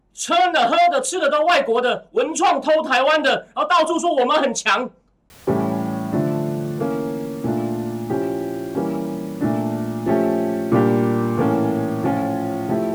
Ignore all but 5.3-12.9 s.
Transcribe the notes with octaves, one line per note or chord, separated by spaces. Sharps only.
A2 E3 G3 C#4
D3 F3 A3 D4
E3 A#3 C#4
A#2 A3 D4 F4
F3 C#4 E4 G4
E3 G3 A#3 C#4
A#2 A3 D4
F3 A3 C#4 G4
A#2 G3 A#3 D4 G4
A2 E3 A#3 C#4
A2 F3 C#4 F4
F3 A3 E4 G4